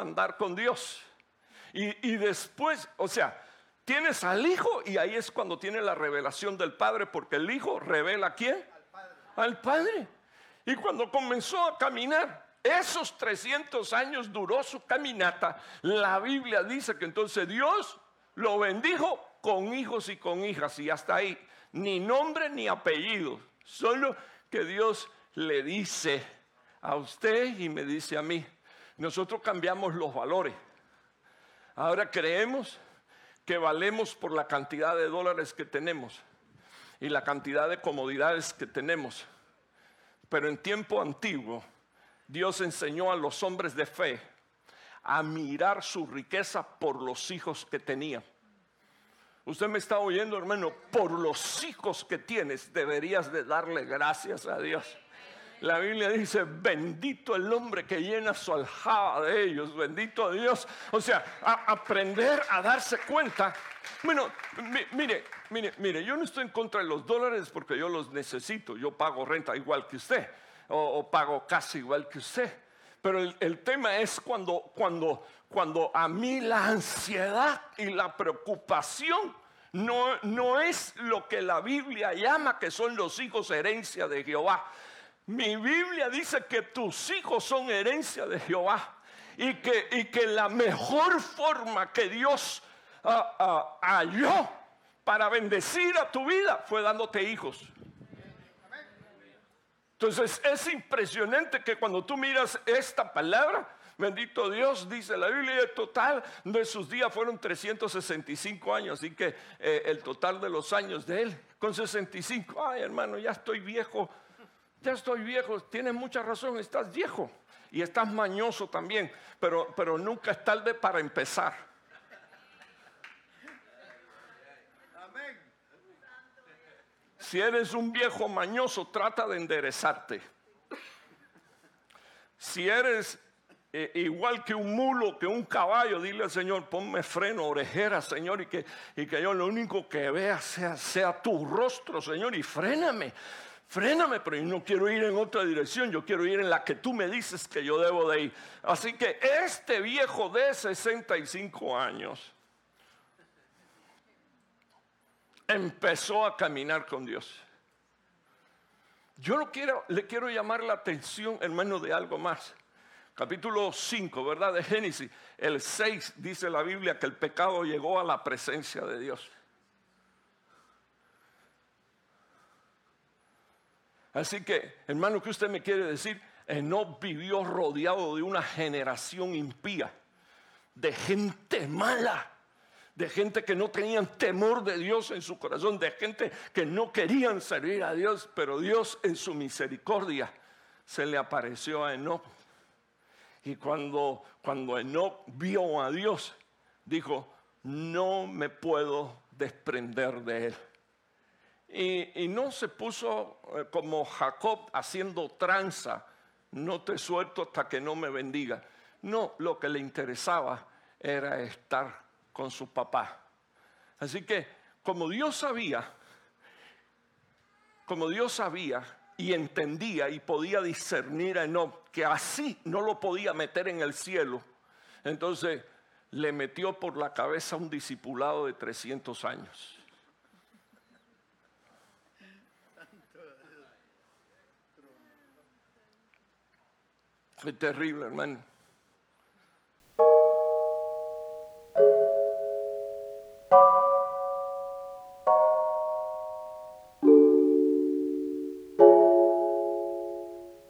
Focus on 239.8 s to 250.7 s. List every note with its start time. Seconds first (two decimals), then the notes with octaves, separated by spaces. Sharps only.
239.99 A#4 D#5 G#5 C#6
241.75 G#4 C#5 E5
243.52 C#5 F#5 B5 D6
245.27 C5 D#5 F#5 A#5 C#6
247.03 D4 F#4 A4
248.79 F4 G#4 C#5 E5 G#5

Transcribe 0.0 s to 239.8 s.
andar con Dios. Y, después, o sea, tienes al hijo y ahí es cuando tiene la revelación del padre, porque el hijo revela a quién? Al padre. Al padre. Y cuando comenzó a caminar, esos 300 años duró su caminata, la Biblia dice que entonces Dios lo bendijo con hijos y con hijas y hasta ahí, ni nombre ni apellido, solo que Dios le dice a usted y me dice a mí, nosotros cambiamos los valores. Ahora creemos que valemos por la cantidad de dólares que tenemos y la cantidad de comodidades que tenemos. Pero en tiempo antiguo, Dios enseñó a los hombres de fe a mirar su riqueza por los hijos que tenían. Usted me está oyendo, hermano, por los hijos que tienes deberías de darle gracias a Dios. La Biblia dice, bendito el hombre que llena su aljaba de ellos, bendito Dios. O sea, aprender a darse cuenta. Bueno, mire, mire, mire, yo no estoy en contra de los dólares porque yo los necesito. Yo pago renta igual que usted, o, pago casi igual que usted. Pero el, tema es cuando, cuando, cuando a mí la ansiedad y la preocupación no, no es lo que la Biblia llama que son los hijos herencia de Jehová mi Biblia dice que tus hijos son herencia de Jehová y que, y que la mejor forma que Dios ah, ah, halló para bendecir a tu vida fue dándote hijos. Entonces es impresionante que cuando tú miras esta palabra, bendito Dios, dice la Biblia, el total de sus días fueron 365 años, así que eh, el total de los años de él, con 65, ay hermano, ya estoy viejo ya estoy viejo, tienes mucha razón, estás viejo y estás mañoso también, pero, pero nunca es tarde para empezar. Si eres un viejo mañoso, trata de enderezarte. Si eres eh, igual que un mulo, que un caballo, dile al Señor, ponme freno, orejera, Señor, y que, y que yo lo único que vea sea, sea tu rostro, Señor, y fréname fréname, pero yo no quiero ir en otra dirección, yo quiero ir en la que tú me dices que yo debo de ir. Así que este viejo de 65 años empezó a caminar con Dios. Yo no quiero, le quiero llamar la atención, hermano, de algo más. Capítulo 5, ¿verdad? De Génesis. El 6 dice la Biblia que el pecado llegó a la presencia de Dios. Así que, hermano, ¿qué usted me quiere decir? Enoch vivió rodeado de una generación impía, de gente mala, de gente que no tenían temor de Dios en su corazón, de gente que no querían servir a Dios, pero Dios en su misericordia se le apareció a Enoch. Y cuando, cuando Enoch vio a Dios, dijo, no me puedo desprender de él. Y, no se puso eh, como Jacob haciendo tranza, no te suelto hasta que no me bendiga. No, lo que le interesaba era estar con su papá. Así que como Dios sabía, como Dios sabía y entendía y podía discernir a Enoch que así no lo podía meter en el cielo, entonces le metió por la cabeza un discipulado de 300 años. Fue terrible, hermano.